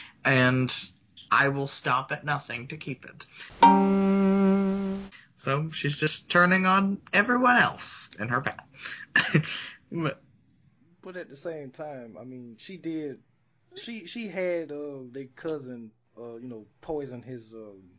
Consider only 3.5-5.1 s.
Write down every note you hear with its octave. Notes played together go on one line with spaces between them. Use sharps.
G3 C#4 G4 A#5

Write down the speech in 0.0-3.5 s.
and i will stop at nothing to keep it.